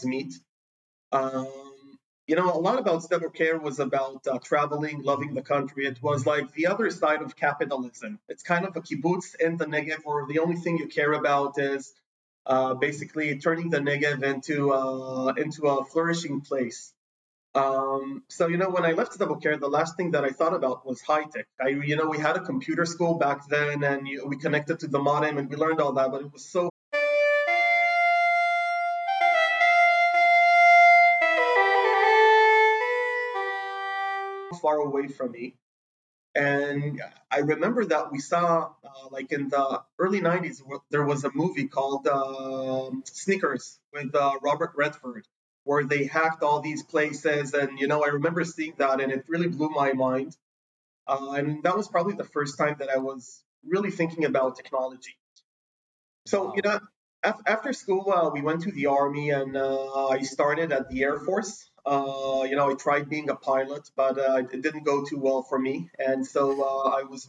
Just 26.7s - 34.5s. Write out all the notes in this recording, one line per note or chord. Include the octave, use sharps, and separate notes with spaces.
D5
F5
G5
F5
E5
F5
F5
E5
B4
G4
B4
A4
G4
A4
B4
G4